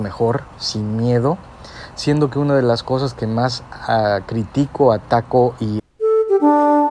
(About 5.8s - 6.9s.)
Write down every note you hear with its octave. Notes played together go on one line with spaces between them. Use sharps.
A4
G4
D4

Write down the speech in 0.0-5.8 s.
mejor sin miedo, siendo que una de las cosas que más uh, critico, ataco y